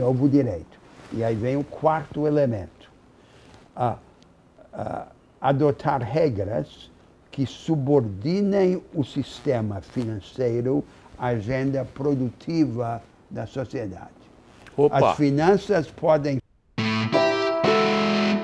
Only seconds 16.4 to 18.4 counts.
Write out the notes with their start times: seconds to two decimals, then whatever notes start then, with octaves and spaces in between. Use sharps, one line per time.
16.78 A2 A3
17.14 E4 G4 E5 A#5
17.64 G#3 F#4 A4 E6